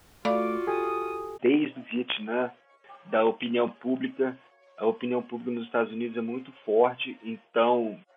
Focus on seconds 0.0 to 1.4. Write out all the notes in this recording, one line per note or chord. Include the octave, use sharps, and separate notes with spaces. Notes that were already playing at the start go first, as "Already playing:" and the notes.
A3 F4 F#4 D5 F5 B5 D6
G4 A4 G#5 D#6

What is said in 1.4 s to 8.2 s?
desde o Vietnã, da opinião pública. A opinião pública nos Estados Unidos é muito forte, então